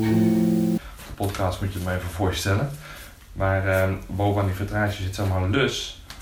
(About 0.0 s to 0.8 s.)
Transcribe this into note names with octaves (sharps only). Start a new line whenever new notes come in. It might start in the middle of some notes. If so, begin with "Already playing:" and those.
Already playing: A2
F3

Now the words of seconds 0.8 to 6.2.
Op de podcast moet je het me even voorstellen. Maar ehm, bovenaan die vitrage zit zeg maar een lus